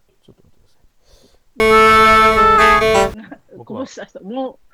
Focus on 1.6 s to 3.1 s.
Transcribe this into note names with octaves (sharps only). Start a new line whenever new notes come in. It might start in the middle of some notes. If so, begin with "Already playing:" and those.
Already playing: A3
A4
G#3 A4
A3 G#4
A3
G3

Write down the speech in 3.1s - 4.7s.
な 僕はこぼした人、も